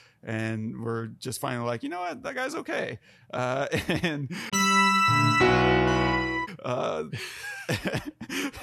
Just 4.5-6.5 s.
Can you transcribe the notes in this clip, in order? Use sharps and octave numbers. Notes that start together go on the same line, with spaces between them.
G3 B5 E6 B6
A#2 D3 A3
B1 E4 F#4 B4
B5